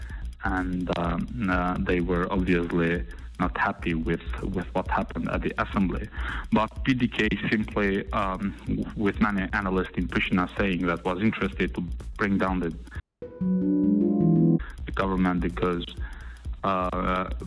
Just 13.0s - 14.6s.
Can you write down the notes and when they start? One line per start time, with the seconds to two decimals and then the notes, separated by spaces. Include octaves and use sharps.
13.22 B4
13.41 F#3
13.61 D4
13.84 G#3
14.01 F4
14.20 E3
14.36 B3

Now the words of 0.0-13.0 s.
and um, uh, they were obviously not happy with, with what happened at the assembly. But PDK simply, um, with many analysts in Pristina saying that was interested to bring down the,